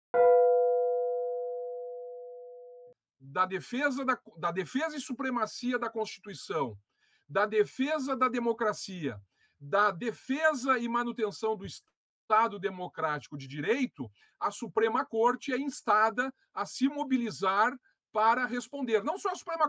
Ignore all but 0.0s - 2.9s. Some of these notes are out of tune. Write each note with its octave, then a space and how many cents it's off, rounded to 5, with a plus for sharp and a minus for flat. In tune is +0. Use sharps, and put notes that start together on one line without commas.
B4 +0 F5 +0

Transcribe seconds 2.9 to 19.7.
da defesa, da, da defesa e supremacia da Constituição, da defesa da democracia, da defesa e manutenção do Estado democrático de direito, a Suprema Corte é instada a se mobilizar para responder. Não só a Suprema